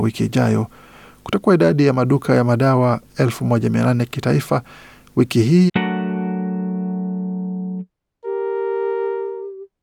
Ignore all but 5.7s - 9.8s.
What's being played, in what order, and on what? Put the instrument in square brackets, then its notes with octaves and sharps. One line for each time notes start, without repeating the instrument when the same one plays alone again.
[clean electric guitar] F#3 A3 D4 F#4 A#4 F#5
[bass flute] G4 [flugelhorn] A#4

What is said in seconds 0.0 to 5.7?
wiki ijayo kutakuwa idadi ya maduka ya madawa 1800 kitaifa wiki hii